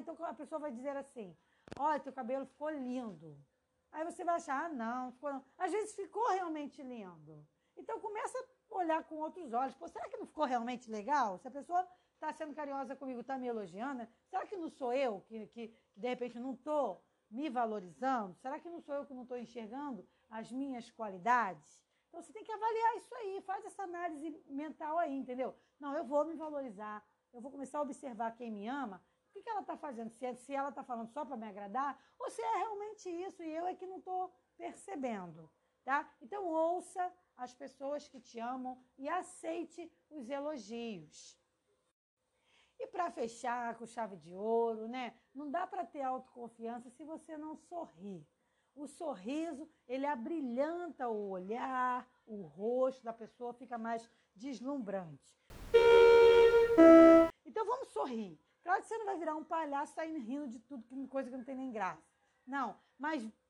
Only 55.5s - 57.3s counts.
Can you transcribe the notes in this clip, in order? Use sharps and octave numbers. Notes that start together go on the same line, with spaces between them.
A#4
E4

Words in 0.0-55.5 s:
Então a pessoa vai dizer assim: olha, teu cabelo ficou lindo. Aí você vai achar, ah, não, ficou não. Às vezes ficou realmente lindo. Então começa olhar com outros olhos. Pô, será que não ficou realmente legal? Se a pessoa está sendo carinhosa comigo, está me elogiando, será que não sou eu que, que, que de repente não estou me valorizando? Será que não sou eu que não estou enxergando as minhas qualidades? Então você tem que avaliar isso aí, faz essa análise mental aí, entendeu? Não, eu vou me valorizar, eu vou começar a observar quem me ama que, que ela está fazendo? Se, é, se ela está falando só para me agradar, ou se é realmente isso e eu é que não estou percebendo, tá? Então ouça as pessoas que te amam e aceite os elogios. E para fechar com chave de ouro, né? Não dá para ter autoconfiança se você não sorrir. O sorriso, ele abrilhanta o olhar, o rosto da pessoa fica mais deslumbrante.